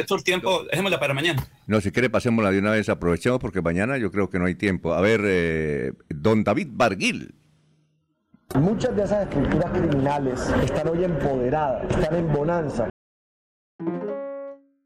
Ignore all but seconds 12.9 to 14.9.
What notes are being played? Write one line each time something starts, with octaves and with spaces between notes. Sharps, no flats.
E3
F3
C4
G#3
C#4